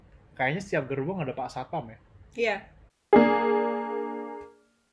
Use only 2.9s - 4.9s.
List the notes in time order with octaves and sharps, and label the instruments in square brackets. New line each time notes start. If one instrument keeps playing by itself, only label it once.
[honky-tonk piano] A#3 D4 G#4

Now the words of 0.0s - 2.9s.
kayaknya setiap gerbong ada Pak Satpam ya iya